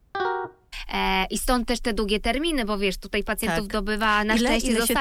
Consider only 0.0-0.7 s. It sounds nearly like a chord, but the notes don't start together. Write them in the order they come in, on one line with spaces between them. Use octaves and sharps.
G4 F#4 A#4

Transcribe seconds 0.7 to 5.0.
E, I stąd też te długie terminy, bo wiesz, tutaj pacjentów Tak. dobywa na ile szczęście ile się zostają.